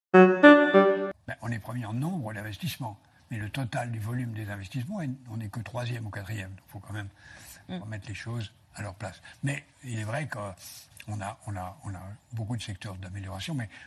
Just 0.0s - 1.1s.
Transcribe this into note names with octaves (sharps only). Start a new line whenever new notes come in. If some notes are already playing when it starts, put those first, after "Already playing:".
F#3
D4
G3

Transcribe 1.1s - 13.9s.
Ben, On est premier en nombre d'investissements. Mais le total du volume des investissements, on n'est que troisième ou quatrième. Il faut quand même mm. remettre les choses à leur place. Mais il est vrai qu'on a, on a, on a beaucoup de secteurs d'amélioration, mais